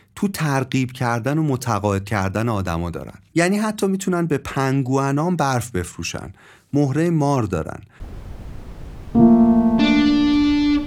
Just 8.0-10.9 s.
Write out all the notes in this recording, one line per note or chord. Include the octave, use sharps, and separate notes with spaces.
F3 A3 A#3
D4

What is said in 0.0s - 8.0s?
تو ترغیب کردن و متقاعد کردن آدما دارن. یعنی حتی می‌تونن به پنگوانان برف بفروشن. مهره مار دارن.